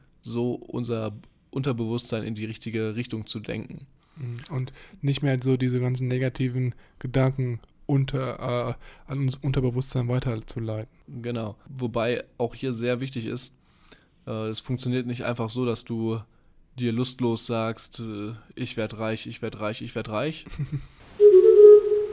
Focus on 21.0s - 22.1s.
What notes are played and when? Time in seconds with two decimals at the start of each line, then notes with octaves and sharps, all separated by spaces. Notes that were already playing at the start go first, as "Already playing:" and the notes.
21.19 G#4
21.31 F#4
21.43 A4
21.54 G#4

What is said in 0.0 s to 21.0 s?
so unser Unterbewusstsein in die richtige Richtung zu lenken. Mhm. Und nicht mehr so diese ganzen negativen Gedanken unter, äh, an uns Unterbewusstsein weiterzuleiten. Genau. Wobei auch hier sehr wichtig ist, äh, es funktioniert nicht einfach so, dass du dir lustlos sagst, äh, ich werde reich, ich werde reich, ich werde reich,